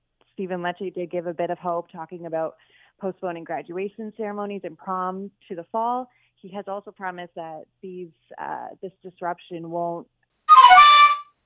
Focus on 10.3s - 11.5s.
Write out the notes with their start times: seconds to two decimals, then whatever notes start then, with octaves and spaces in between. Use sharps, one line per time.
10.49 D#6
10.56 C6
10.63 B5
10.69 F#5
10.76 D6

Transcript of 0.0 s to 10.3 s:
Stephen Lecce did give a bit of hope talking about postponing graduation ceremonies and prom to the fall. He has also promised that these uh, this disruption won't